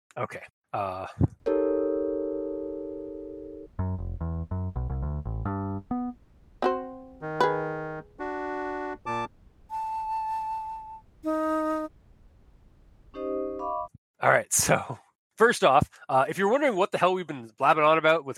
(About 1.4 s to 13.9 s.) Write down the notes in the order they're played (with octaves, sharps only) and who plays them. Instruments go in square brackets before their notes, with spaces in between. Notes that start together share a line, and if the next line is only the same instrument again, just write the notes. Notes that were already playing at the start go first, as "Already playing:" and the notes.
[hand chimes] D#4 G4 A4 A#4 C#5
[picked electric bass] F#2
F1
E2
F#2
B1
C2
D2
A1
G2
B3
[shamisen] C4 F#4 C5
[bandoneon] D#3
[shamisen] G#4 B4
[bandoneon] D4 F#4
A#2 A5 D6
[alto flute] A5
D#4
[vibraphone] C#4 D#4 G4 C5 D#5 D#6
D#5 F5 B5 C#6 D6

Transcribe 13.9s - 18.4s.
all right. So first off, uh, if you're wondering what the hell we've been blabbing on about with